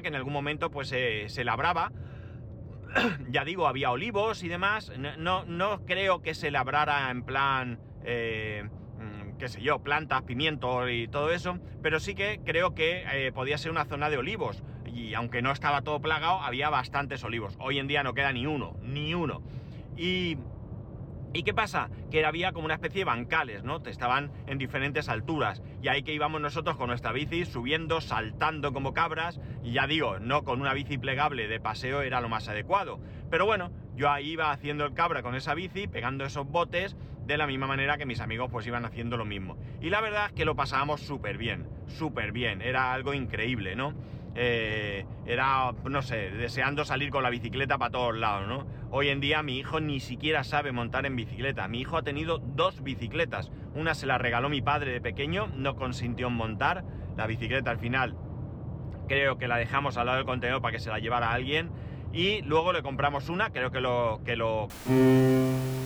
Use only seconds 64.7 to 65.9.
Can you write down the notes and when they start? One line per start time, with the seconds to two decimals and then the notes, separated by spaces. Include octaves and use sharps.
64.87 C3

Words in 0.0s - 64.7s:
que en algún momento pues se labraba. ya digo, había olivos y demás. No, no, creo que se labrara en plan qué sé yo, plantas, pimientos y todo eso, pero sí que creo que eh, podía ser una zona de olivos. Y aunque no estaba todo plagado, había bastantes olivos. Hoy en día no queda ni uno, ni uno. Y, ¿Y qué pasa? Que había como una especie de bancales, ¿no? Estaban en diferentes alturas. Y ahí que íbamos nosotros con nuestra bici, subiendo, saltando como cabras. Y ya digo, no con una bici plegable de paseo era lo más adecuado. Pero bueno, yo ahí iba haciendo el cabra con esa bici, pegando esos botes, de la misma manera que mis amigos pues iban haciendo lo mismo. Y la verdad es que lo pasábamos súper bien, súper bien, era algo increíble, ¿no? Eh, era, no sé, deseando salir con la bicicleta para todos lados, ¿no? Hoy en día mi hijo ni siquiera sabe montar en bicicleta. Mi hijo ha tenido dos bicicletas. Una se la regaló mi padre de pequeño, no consintió en montar. La bicicleta al final creo que la dejamos al lado del contenedor para que se la llevara alguien y luego le compramos una, creo que lo, que lo